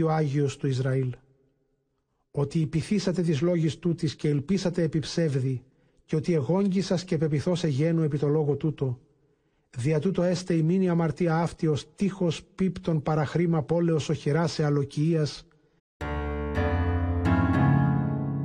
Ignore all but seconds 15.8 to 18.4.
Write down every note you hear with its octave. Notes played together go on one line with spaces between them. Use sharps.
D2
F2 B3 D5
G#2 F3 A3 C4 C#4 E4
C#3 G#3 A3 B3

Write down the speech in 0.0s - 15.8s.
ο Άγιος του Ισραήλ, ότι υπηθήσατε τις λόγης τούτης και ελπίσατε επί ψεύδι και ότι εγόγγισας και πεπιθώς εγένου επί το λόγο τούτο, Δια τούτο έστε η μήνυ αμαρτία αυτή ως τείχος πίπτων παραχρήμα πόλεως οχυρά σε αλοκυίας